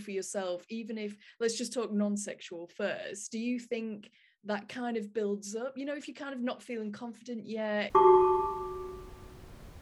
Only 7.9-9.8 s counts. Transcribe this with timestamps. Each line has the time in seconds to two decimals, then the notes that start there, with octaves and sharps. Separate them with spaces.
7.95 F#4 G4 A5 C#6 D6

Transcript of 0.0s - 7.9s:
for yourself even if let's just talk non-sexual first do you think that kind of builds up you know if you're kind of not feeling confident yet